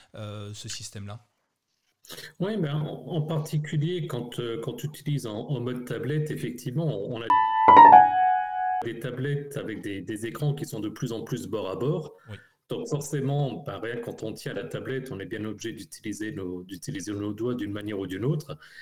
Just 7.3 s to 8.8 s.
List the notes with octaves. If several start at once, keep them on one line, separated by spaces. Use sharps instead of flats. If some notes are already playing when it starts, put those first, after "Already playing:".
Already playing: A5 B5
B5
A#5
A5
F#5 G#5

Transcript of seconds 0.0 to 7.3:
ce système-là? Oui, ben, en, particulier quand, euh, quand tu utilises en, mode tablette, effectivement, on, a